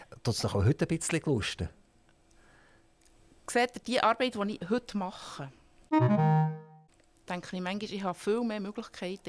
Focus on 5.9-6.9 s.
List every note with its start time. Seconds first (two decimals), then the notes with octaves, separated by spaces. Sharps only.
5.92 D#4
6.00 B2
6.09 G#3
6.17 D#3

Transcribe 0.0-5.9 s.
Tut es noch heute ein bisschen gelustet? Seht ihr, die Arbeit, die ich heute mache,